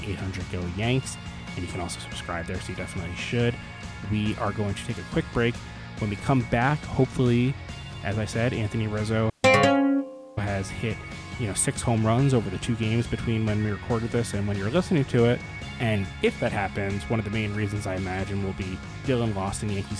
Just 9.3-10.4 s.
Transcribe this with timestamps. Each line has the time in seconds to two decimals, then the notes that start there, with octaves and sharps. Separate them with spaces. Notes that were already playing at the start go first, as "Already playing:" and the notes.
9.44 C4
9.54 C#3
9.63 C#4